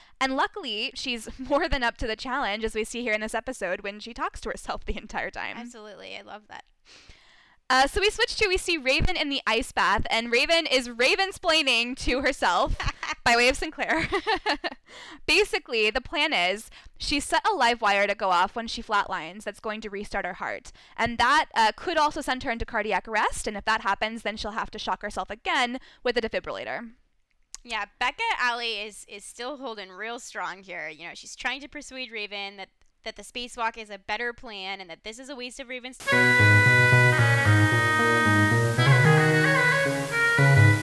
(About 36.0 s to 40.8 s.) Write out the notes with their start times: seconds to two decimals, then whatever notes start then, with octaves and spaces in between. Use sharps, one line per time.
36.08 C#5
36.12 B2 B4
36.39 G#2
36.66 B2
36.92 B2
37.12 D#4
37.18 A#2 C#4
37.36 C#4
37.45 G#2 D#4
37.72 A#2
37.99 A#2
38.25 G#2
38.51 A#2
38.78 B2 E4
38.86 C#3 C#5
38.92 B2 B4
39.05 D#3 G#4
39.18 F#4
39.32 F#4
39.45 C#5
39.58 B4
39.72 C#5
39.85 C#3
40.12 A#4
40.38 C#3 B4
40.56 G#2 B4